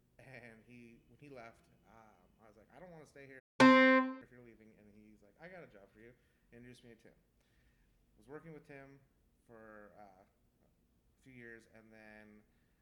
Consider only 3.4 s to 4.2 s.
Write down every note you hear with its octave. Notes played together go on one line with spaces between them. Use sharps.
C4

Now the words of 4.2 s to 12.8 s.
if you're leaving, and he's like, I got a job for you, and introduced me to Tim. Was working with Tim for uh, a few years, and then